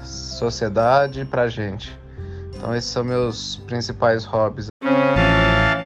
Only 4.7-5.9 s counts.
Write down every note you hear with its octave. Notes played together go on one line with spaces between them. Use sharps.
C#3 C4 C#4
A1 E3 F3 F5 A5